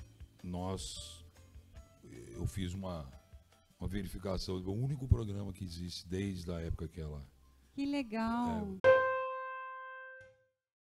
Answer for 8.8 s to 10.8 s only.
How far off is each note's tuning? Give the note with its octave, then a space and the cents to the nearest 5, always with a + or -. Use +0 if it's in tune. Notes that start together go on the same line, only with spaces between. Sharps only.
C5 -10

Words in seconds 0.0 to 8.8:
nós, eu fiz uma, uma verificação do único programa que existe desde a época que ela Que legal.